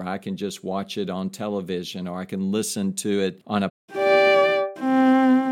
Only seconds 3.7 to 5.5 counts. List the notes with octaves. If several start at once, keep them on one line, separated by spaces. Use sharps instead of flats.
G4 D5
C4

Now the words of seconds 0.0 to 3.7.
I can just watch it on television or I can listen to it on a